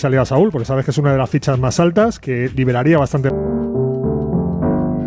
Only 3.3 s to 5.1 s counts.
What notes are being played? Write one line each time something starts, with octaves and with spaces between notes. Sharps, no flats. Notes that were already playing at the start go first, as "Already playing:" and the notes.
Already playing: D2 G3
A#3
C3
D2
F2
G1